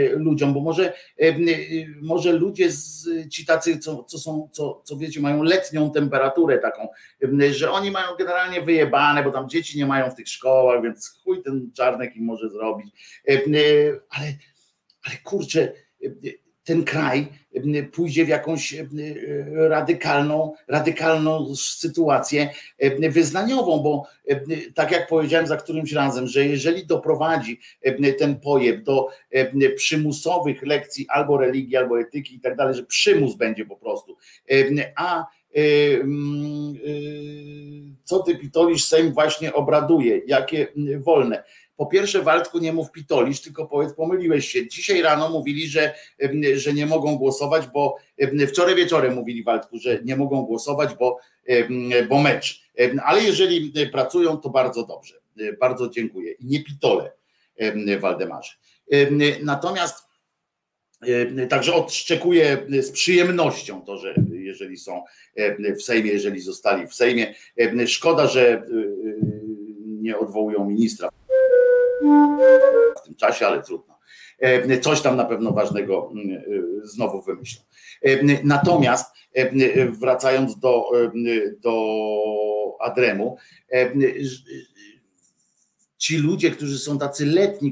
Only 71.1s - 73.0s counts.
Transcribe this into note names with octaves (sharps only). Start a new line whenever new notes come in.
C5
B4
D4
C5
C#5
A#4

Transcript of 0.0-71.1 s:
ludziom, bo może, może ludzie, z, ci tacy, co, co są, co, co wiecie, mają letnią temperaturę taką, że oni mają generalnie wyjebane, bo tam dzieci nie mają w tych szkołach, więc chuj ten czarnek im może zrobić. Ale, ale kurczę, ten kraj pójdzie w jakąś radykalną, radykalną sytuację wyznaniową, bo tak jak powiedziałem za którymś razem, że jeżeli doprowadzi ten pojeb do przymusowych lekcji albo religii, albo etyki i tak dalej, że przymus będzie po prostu, a co ty pitolisz, Sejm właśnie obraduje, jakie wolne po pierwsze, Waldku, nie mów pitolisz, tylko powiedz, pomyliłeś się. Dzisiaj rano mówili, że, że nie mogą głosować, bo wczoraj wieczorem mówili Waldku, że nie mogą głosować, bo, bo mecz. Ale jeżeli pracują, to bardzo dobrze. Bardzo dziękuję. I nie pitole, Waldemarze. Natomiast Także odszczekuję z przyjemnością to, że jeżeli są w Sejmie, jeżeli zostali w Sejmie. Szkoda, że nie odwołują ministra